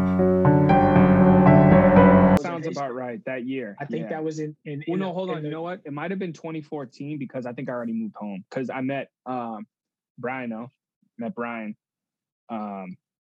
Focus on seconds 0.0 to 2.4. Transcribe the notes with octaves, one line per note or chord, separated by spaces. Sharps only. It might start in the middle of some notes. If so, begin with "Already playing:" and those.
Already playing: F#2
F#3
D3
G1 G5
F#2
F#3
D3 E5
G1 C#5
F#2 B4